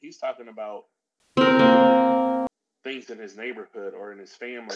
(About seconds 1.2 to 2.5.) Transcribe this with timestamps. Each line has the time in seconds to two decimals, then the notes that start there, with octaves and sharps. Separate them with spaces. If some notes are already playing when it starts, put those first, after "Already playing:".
1.37 C4 A#4
1.59 A#3